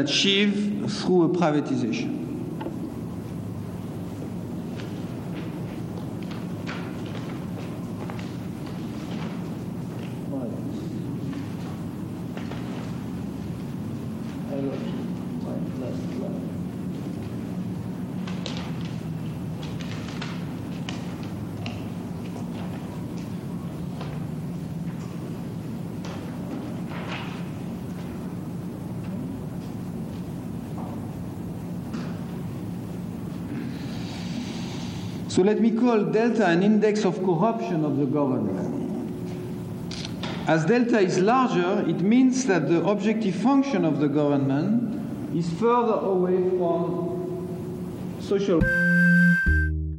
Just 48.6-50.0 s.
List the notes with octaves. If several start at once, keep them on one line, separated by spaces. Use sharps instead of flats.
F3 G6
D#2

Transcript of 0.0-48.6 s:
achieve through a privatization. So let me call delta an index of corruption of the government. As delta is larger, it means that the objective function of the government is further away from social